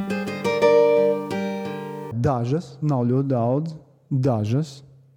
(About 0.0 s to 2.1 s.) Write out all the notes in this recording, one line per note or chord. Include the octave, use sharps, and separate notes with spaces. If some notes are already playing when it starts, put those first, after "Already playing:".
Already playing: G3
G#4 C5
D3 C5 D#5
A#4 D5
D3 A#4 D5
G3
G3 G4 A#4
D3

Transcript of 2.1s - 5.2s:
dažas, nav ļoti daudz, dažas